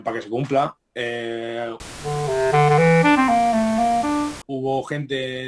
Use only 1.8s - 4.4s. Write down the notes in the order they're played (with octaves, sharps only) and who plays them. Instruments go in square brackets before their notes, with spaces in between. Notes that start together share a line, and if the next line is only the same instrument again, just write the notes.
[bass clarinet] D3
C3
D3
D3
E3
D4
C4
A#3
A3
A#3
D4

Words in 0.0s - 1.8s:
para que se cumpla. Eh,